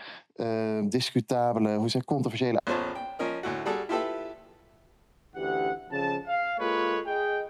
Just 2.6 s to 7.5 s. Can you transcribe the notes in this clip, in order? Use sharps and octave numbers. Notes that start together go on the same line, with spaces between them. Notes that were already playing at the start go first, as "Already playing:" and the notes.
A1 E2 F4 C5 C#5 A5
G5
F3 C#4 A#4 D#5
D2 A2 F#4
G3 F#4 G#4 A4
E4 F4 G4 A4 B4 E5
D2 E3 C#4 G4 F#5
F2 C#3 A5
F5
G#3 A#3 F4 A4 B4 C#5
G#4 D#5 G5